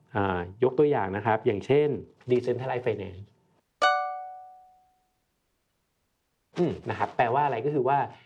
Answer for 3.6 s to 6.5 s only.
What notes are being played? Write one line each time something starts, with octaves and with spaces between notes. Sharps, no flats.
D5 F#5